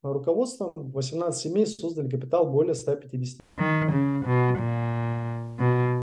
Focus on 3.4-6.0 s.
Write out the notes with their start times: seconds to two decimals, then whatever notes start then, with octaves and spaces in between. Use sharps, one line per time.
3.59 D#3
3.92 C#3
4.26 B2
4.59 A#2
5.59 B2